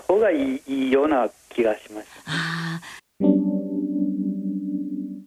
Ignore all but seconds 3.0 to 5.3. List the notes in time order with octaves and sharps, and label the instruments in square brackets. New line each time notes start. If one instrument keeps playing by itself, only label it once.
[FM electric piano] F#3 G3 B3 C#4 D4